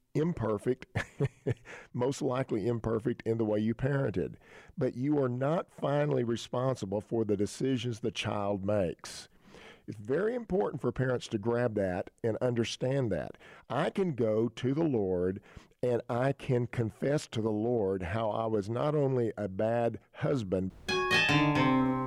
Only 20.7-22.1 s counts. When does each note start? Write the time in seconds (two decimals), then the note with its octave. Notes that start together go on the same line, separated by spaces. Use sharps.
20.88 F#4 G#5
21.11 D#5 G#5 A5
21.29 D3 D#3
21.55 C3 C4
21.87 C4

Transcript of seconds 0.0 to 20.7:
imperfect, most likely imperfect in the way you parented, but you are not finally responsible for the decisions the child makes. It's very important for parents to grab that and understand that. I can go to the Lord and I can confess to the Lord how I was not only a bad husband,